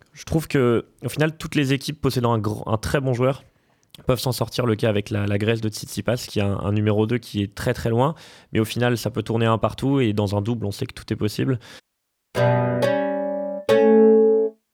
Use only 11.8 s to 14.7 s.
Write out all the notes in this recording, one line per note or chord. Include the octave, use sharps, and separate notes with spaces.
F#2 B2 G3
G3 C#4
A3 C#4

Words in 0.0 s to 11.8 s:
je trouve que au final, toutes les équipes possédant un, très bon joueur peuvent s'en sortir. Le cas avec la, Grèce de Tsitsipas, qui a un, numéro 2 qui est très très loin, mais au final, ça peut tourner un partout et dans un double, on sait que tout est possible.